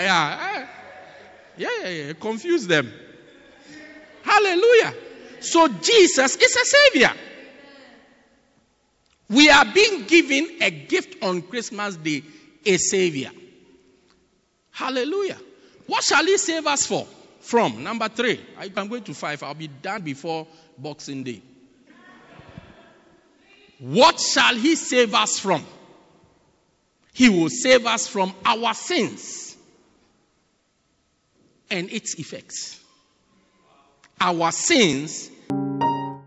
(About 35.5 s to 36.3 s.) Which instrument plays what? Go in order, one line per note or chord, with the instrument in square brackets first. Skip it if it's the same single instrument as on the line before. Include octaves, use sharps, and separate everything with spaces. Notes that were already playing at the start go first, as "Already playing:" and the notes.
Already playing: [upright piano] C#3 G3
A#5